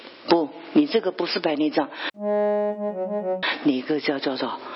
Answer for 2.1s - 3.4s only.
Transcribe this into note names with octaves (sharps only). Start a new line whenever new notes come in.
G#3
G#3
F#3
G#3
F#3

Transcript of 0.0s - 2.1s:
不，你这个不是白内障，